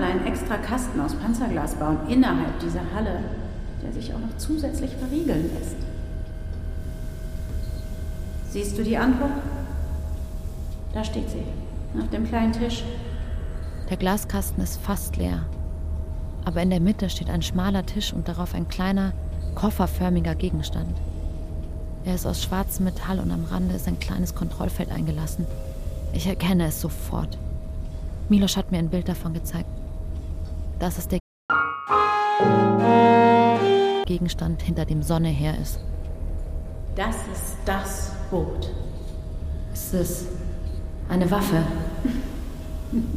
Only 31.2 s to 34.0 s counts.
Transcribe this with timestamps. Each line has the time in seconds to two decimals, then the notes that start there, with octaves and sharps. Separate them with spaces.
31.50 C#6 D#6 F6
31.90 G#4 C6 D6 D#6
32.40 A2 G3
32.81 A#3
33.59 G4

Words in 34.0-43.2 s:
Gegenstand, hinter dem Sonne her ist. Das ist das Boot. Ist es eine Waffe?